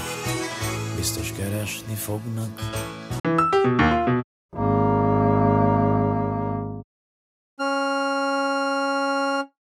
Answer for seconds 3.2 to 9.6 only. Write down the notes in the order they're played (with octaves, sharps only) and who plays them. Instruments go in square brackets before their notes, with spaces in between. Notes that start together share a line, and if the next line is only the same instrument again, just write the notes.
[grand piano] E3
E6
G4
B2
D#2
F4
B2
[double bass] G#1 A#3
[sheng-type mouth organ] C#4 F6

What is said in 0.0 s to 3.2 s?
Biztos keresni fognak,